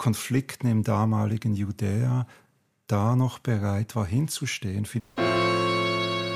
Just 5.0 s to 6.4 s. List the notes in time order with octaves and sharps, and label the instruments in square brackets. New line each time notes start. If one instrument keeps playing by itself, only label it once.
[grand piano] A2 F3 A3 C4 F4 [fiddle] C#5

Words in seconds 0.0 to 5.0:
Konflikten im damaligen Judäa, da noch bereit war hinzustehen für